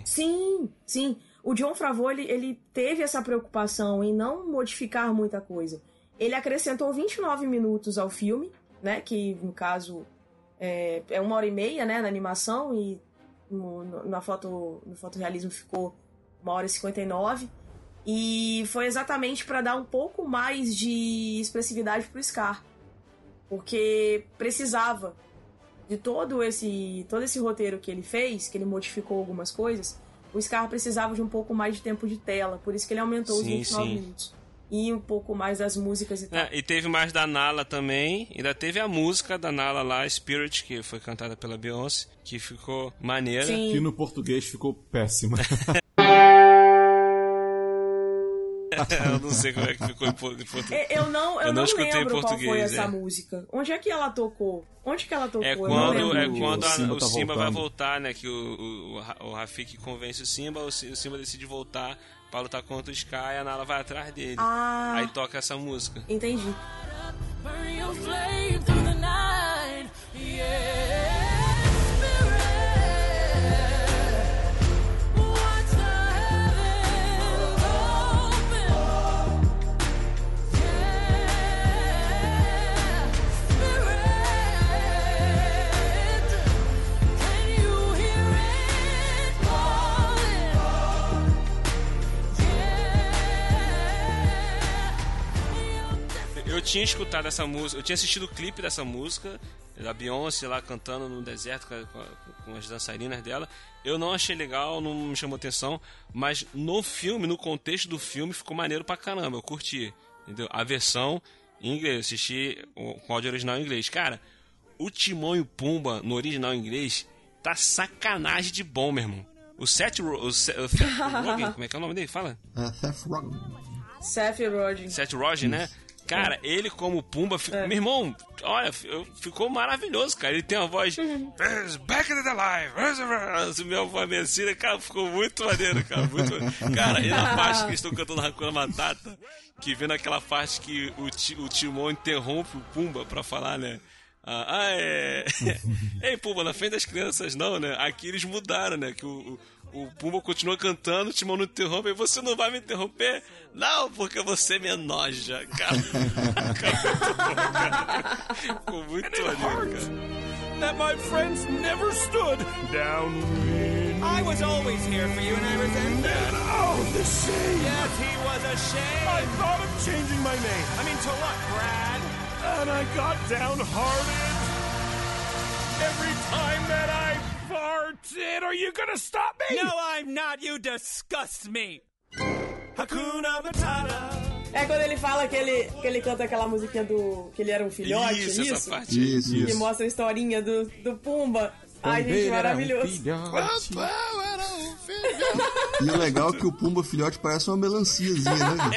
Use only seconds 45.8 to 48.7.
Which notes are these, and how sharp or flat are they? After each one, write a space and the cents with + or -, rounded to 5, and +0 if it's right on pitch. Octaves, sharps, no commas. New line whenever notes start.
G3 +0 G4 +0